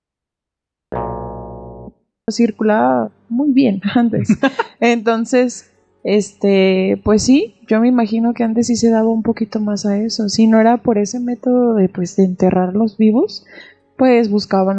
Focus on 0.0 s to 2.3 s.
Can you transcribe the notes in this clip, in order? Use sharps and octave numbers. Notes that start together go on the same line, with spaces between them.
B1 A#2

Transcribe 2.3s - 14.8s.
circulaba muy bien antes. Entonces, este, pues sí, yo me imagino que antes sí se daba un poquito más a eso. Si no era por ese método de, pues, de enterrar los vivos, pues buscaban